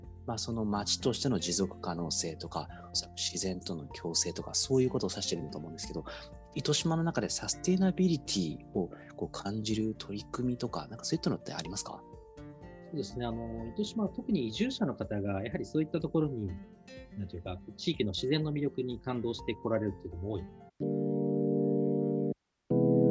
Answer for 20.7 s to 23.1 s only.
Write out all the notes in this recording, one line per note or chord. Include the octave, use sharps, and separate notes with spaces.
D3 G3 A#3
C3 E3 G#3 B3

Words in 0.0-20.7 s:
まあその街としての持続可能性とか、自然との共生とかそういうことを指してるんだと思うんですけど、糸島の中でサステイナビリティをこう感じる取り組みとか、なんかそういったのってありますか？そうですね。あの、糸島は特に移住者の方が、やはりそういったところに、なんていうか、地域の自然の魅力に感動して来られるというのも多い